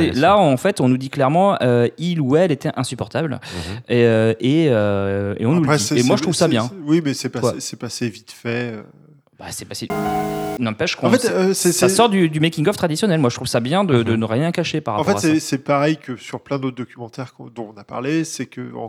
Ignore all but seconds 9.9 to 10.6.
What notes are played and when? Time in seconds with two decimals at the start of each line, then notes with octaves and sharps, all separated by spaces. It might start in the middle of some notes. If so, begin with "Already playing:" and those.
Already playing: D#3 G#3 E5 F5
10.05 F#5